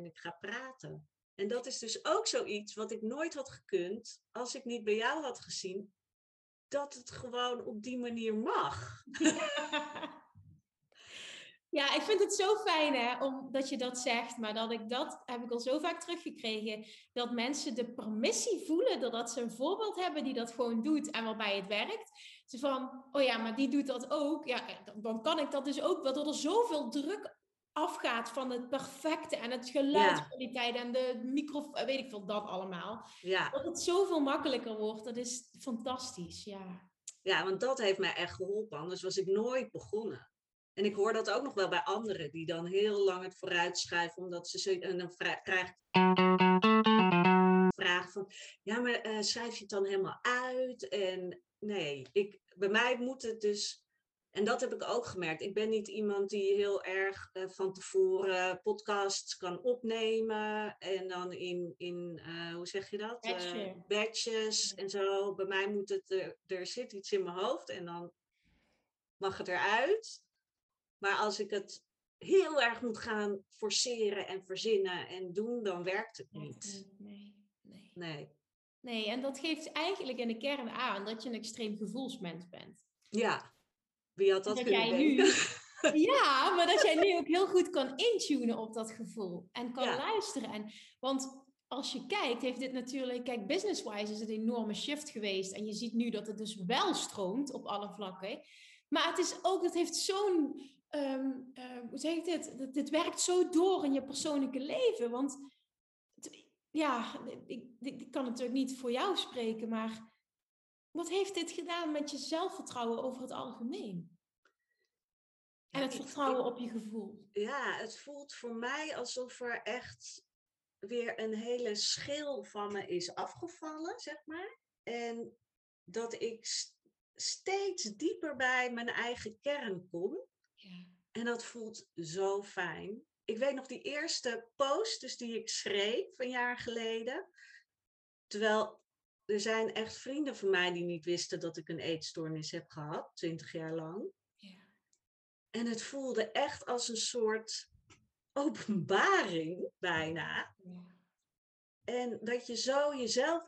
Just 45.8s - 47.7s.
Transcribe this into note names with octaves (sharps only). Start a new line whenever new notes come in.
F#3
F#3
F#3
A3
A3
F#3
F3
F#3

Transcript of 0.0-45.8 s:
ik ga praten. En dat is dus ook zoiets wat ik nooit had gekund als ik niet bij jou had gezien dat het gewoon op die manier mag. Ja, ik vind het zo fijn hè, omdat je dat zegt. Maar dat ik dat heb ik al zo vaak teruggekregen. Dat mensen de permissie voelen doordat ze een voorbeeld hebben die dat gewoon doet en waarbij het werkt. Ze van, oh ja, maar die doet dat ook. Ja, dan, dan kan ik dat dus ook. Waardoor er zoveel druk afgaat van het perfecte en het geluidskwaliteit en de microfoon, weet ik veel, dat allemaal. Ja. Dat het zoveel makkelijker wordt, dat is fantastisch, ja. Ja, want dat heeft mij echt geholpen. Anders was ik nooit begonnen. En ik hoor dat ook nog wel bij anderen die dan heel lang het vooruitschuiven, omdat ze zo, en dan krijg ik